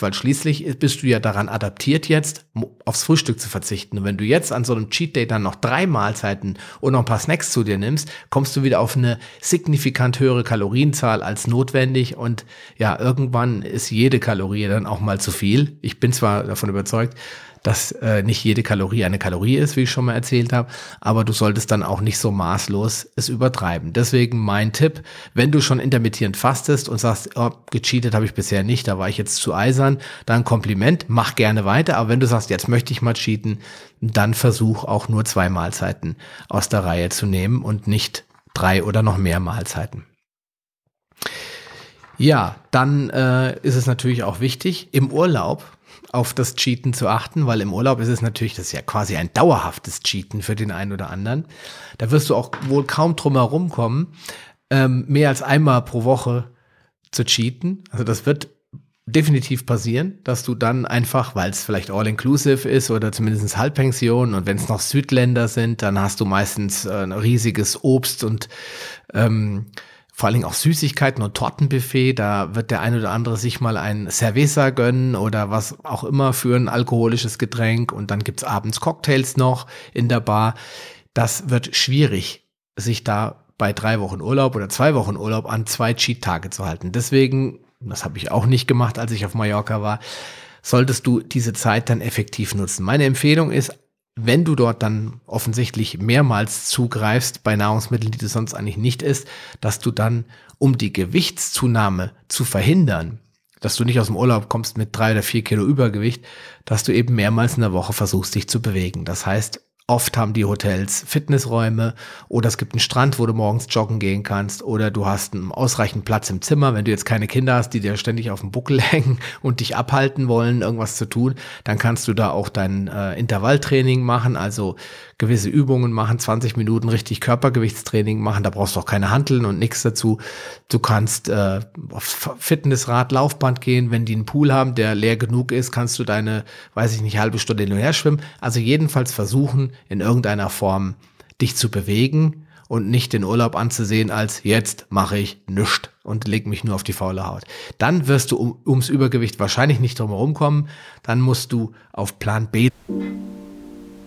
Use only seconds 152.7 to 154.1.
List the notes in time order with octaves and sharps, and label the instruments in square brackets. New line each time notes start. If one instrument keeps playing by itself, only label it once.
[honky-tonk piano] G3 A#3 D4 F4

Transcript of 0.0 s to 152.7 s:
weil schließlich bist du ja daran adaptiert jetzt, aufs Frühstück zu verzichten. Und wenn du jetzt an so einem Cheat Day dann noch drei Mahlzeiten und noch ein paar Snacks zu dir nimmst, kommst du wieder auf eine signifikant höhere Kalorienzahl als notwendig und ja, irgendwann ist jede Kalorie dann auch mal zu viel. Ich bin zwar davon überzeugt, dass äh, nicht jede Kalorie eine Kalorie ist, wie ich schon mal erzählt habe, aber du solltest dann auch nicht so maßlos es übertreiben. Deswegen mein Tipp, wenn du schon intermittierend fastest und sagst, oh, gecheatet habe ich bisher nicht, da war ich jetzt zu eisern, dann Kompliment, mach gerne weiter, aber wenn du sagst, jetzt möchte ich mal cheaten, dann versuch auch nur zwei Mahlzeiten aus der Reihe zu nehmen und nicht drei oder noch mehr Mahlzeiten. Ja, dann äh, ist es natürlich auch wichtig, im Urlaub auf das Cheaten zu achten, weil im Urlaub ist es natürlich, das ist ja quasi ein dauerhaftes Cheaten für den einen oder anderen. Da wirst du auch wohl kaum drum herum kommen, ähm, mehr als einmal pro Woche zu cheaten. Also das wird definitiv passieren, dass du dann einfach, weil es vielleicht all-inclusive ist oder zumindest Halbpension und wenn es noch Südländer sind, dann hast du meistens äh, ein riesiges Obst und ähm, vor allen Dingen auch Süßigkeiten und Tortenbuffet. Da wird der ein oder andere sich mal ein Cerveza gönnen oder was auch immer für ein alkoholisches Getränk. Und dann gibt's abends Cocktails noch in der Bar. Das wird schwierig, sich da bei drei Wochen Urlaub oder zwei Wochen Urlaub an zwei Cheat-Tage zu halten. Deswegen, das habe ich auch nicht gemacht, als ich auf Mallorca war, solltest du diese Zeit dann effektiv nutzen. Meine Empfehlung ist wenn du dort dann offensichtlich mehrmals zugreifst bei Nahrungsmitteln, die du sonst eigentlich nicht isst, dass du dann, um die Gewichtszunahme zu verhindern, dass du nicht aus dem Urlaub kommst mit drei oder vier Kilo Übergewicht, dass du eben mehrmals in der Woche versuchst, dich zu bewegen. Das heißt, Oft haben die Hotels Fitnessräume oder es gibt einen Strand, wo du morgens joggen gehen kannst oder du hast einen ausreichend Platz im Zimmer. Wenn du jetzt keine Kinder hast, die dir ständig auf dem Buckel hängen und dich abhalten wollen, irgendwas zu tun, dann kannst du da auch dein äh, Intervalltraining machen, also gewisse Übungen machen, 20 Minuten richtig Körpergewichtstraining machen. Da brauchst du auch keine Handeln und nichts dazu. Du kannst äh, auf Fitnessrad, Laufband gehen. Wenn die einen Pool haben, der leer genug ist, kannst du deine, weiß ich nicht, halbe Stunde hin und her schwimmen. Also jedenfalls versuchen, in irgendeiner Form dich zu bewegen und nicht den Urlaub anzusehen als jetzt mache ich nichts und leg mich nur auf die faule Haut. Dann wirst du um, ums Übergewicht wahrscheinlich nicht drum herum kommen. Dann musst du auf Plan B